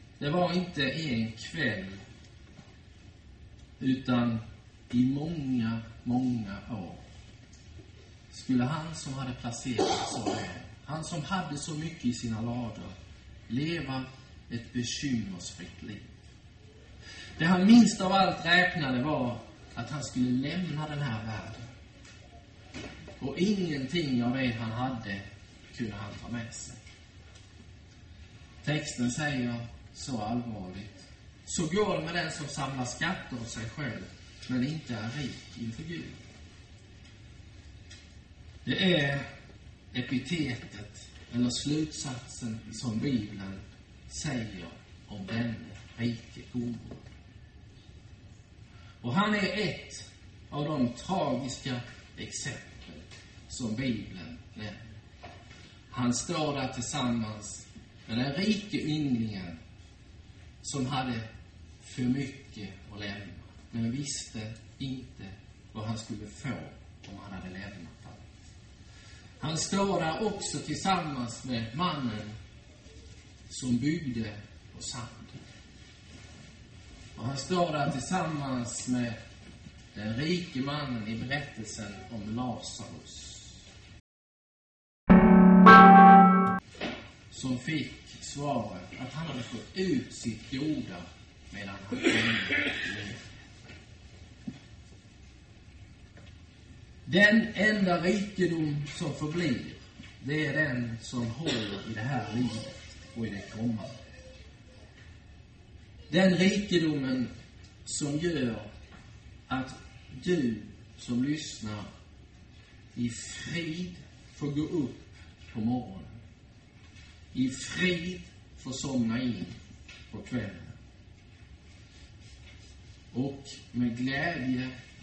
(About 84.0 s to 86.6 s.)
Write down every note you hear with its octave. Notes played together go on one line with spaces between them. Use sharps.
F#3 A3
G4 C#6 E6 G6